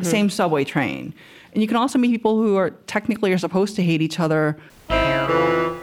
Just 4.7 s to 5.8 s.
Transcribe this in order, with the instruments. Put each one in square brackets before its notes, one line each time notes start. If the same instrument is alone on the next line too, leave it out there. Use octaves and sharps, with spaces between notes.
[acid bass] G#1 [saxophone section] C4 D#4 E4
[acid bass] C#3
[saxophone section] F2 E3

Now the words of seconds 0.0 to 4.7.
same subway train. And you can also meet people who are technically are supposed to hate each other,